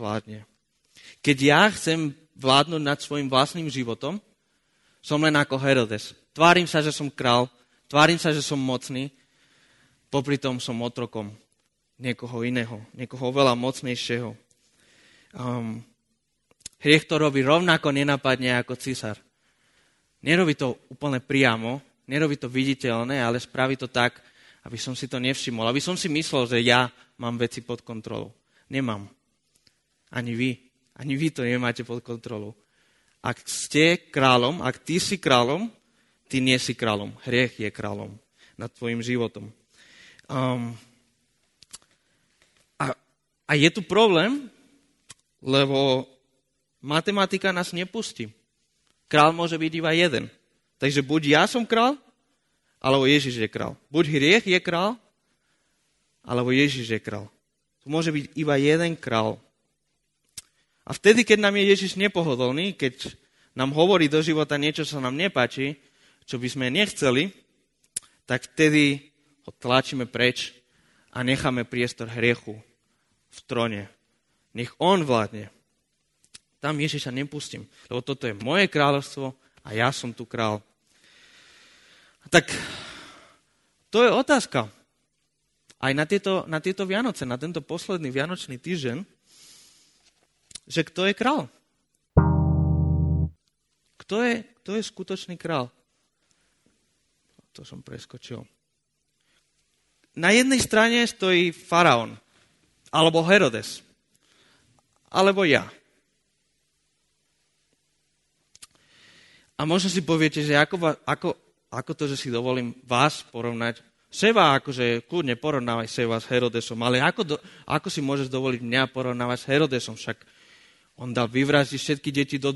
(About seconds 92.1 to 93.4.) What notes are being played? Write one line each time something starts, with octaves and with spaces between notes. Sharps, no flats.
E2 C3 D#3 G3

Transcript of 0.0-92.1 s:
vládne. Keď ja chcem vládnuť nad svojim vlastným životom, som len ako Herodes. Tvárim sa, že som král, Tvárim sa, že som mocný, popri tom som otrokom niekoho iného, niekoho oveľa mocnejšieho. Um, hriech to robí rovnako nenapadne ako císar. Nerobí to úplne priamo, nerobí to viditeľné, ale spraví to tak, aby som si to nevšimol, aby som si myslel, že ja mám veci pod kontrolou. Nemám. Ani vy. Ani vy to nemáte pod kontrolou. Ak ste kráľom, ak ty si kráľom, ty nie si kráľom. Hriech je kráľom nad tvojim životom. Um, a, a je tu problém, lebo matematika nás nepustí. Král môže byť iba jeden. Takže buď ja som král, alebo Ježiš je král. Buď hriech je král, alebo Ježiš je král. Tu môže byť iba jeden král. A vtedy, keď nám je Ježiš nepohodlný, keď nám hovorí do života niečo, čo nám nepáči, čo by sme nechceli, tak vtedy ho tlačíme preč a necháme priestor hriechu v trone. Nech on vládne. Tam Ježiša nepustím, lebo toto je moje kráľovstvo a ja som tu král. Tak to je otázka. Aj na tieto, na tieto Vianoce, na tento posledný Vianočný týždeň, že kto je král?